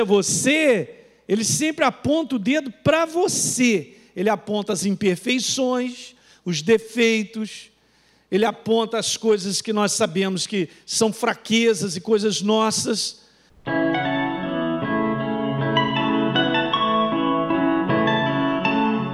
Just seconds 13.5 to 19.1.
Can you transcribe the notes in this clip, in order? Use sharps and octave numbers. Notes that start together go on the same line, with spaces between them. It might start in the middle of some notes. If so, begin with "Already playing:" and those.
C#3 E3 C#4 E4
F#5
F#3 C#4 E4 A5
E3 B3 E4
C#3 A3 E4
C#3 A3 C#4
C#3 A3 E4
B5
C#3 F#3 A3 C#4 E4 A5
E3 B3 E4 F#5
A5
E3 A3 E4 C#6
E3 C#4 E4
F#3 C#4 E4
C#3 E3 A3 E4
A5
F#3 C#4 E4
C#3 F#3 A3 A5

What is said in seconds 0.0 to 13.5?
você. Ele sempre aponta o dedo para você. Ele aponta as imperfeições, os defeitos, ele aponta as coisas que nós sabemos que são fraquezas e coisas nossas,